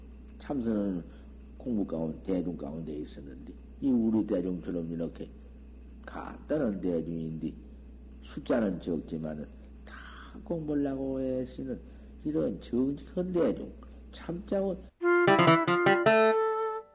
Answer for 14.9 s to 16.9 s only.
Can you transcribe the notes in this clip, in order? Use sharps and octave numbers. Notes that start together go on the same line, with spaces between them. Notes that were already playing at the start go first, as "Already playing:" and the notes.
F4
G3 E4
F3
E3
F3 F4
G3
A3 A4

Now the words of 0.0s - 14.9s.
참선은 공부 가운데 대중 가운데 있었는데 이 우리 대중처럼 이렇게 간단한 대중인데 숫자는 적지만은 다 공부를 하고 애쓰는 이런 정직한 대중 참자고